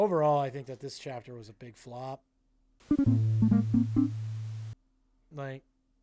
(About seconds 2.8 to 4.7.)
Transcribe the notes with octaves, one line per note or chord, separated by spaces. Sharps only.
D4
C#4
A2 A#3 C4
A3
G#3 A#3
A#3 C4
C4 D4